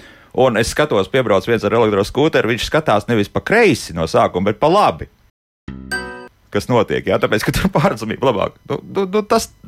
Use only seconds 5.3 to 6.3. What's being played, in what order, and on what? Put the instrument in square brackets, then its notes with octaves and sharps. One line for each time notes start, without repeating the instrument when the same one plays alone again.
[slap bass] C2
[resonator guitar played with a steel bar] F#3 B3 F#4 [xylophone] G6